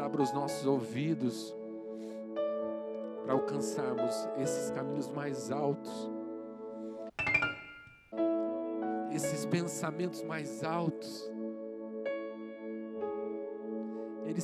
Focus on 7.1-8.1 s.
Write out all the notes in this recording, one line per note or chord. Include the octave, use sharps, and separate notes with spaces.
E7
C7
D7
F6